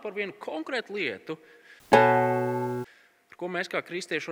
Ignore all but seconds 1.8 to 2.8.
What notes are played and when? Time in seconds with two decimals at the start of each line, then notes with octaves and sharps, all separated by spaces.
1.93 B2 A4 C#5 G#5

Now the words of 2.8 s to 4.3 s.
ar ko mēs kā kristieši